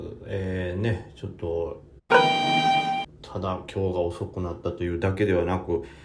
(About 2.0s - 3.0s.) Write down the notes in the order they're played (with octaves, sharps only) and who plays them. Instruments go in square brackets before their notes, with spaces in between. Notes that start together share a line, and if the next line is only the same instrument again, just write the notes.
[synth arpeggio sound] A#4 B4 [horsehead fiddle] G5